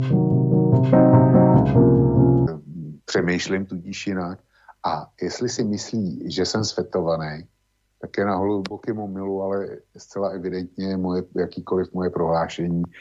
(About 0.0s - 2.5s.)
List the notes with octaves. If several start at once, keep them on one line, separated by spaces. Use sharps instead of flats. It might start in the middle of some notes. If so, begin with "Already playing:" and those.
Already playing: C3
D#3 F#3
C3
D#3 F#3
C3
F#3 C4 D#4
C3
F#3 C4 D#4
C#2
C3 F3 A#3 C#4
C#2
C3 F3 A#3 C#4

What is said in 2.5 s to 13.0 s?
přemýšlím tudíž jinak. A jestli si myslí, že jsem svetovaný, tak je na hlubokém omilu, ale zcela evidentně moje, jakýkoliv moje prohlášení